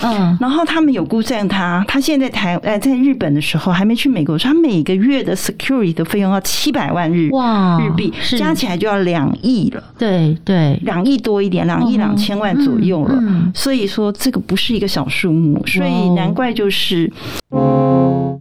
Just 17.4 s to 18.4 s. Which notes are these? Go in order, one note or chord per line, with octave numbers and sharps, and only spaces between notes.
D2 C#3 C4
F2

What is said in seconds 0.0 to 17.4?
嗯。然后他们有估算他，他现在台呃在日本的时候还没去美国，他每个月的 security 的费用要七百万日哇日币，加起来就要两亿了。对对，两亿多一点，两亿两千万左右了。所以说这个不是一个小数目，所以难怪就是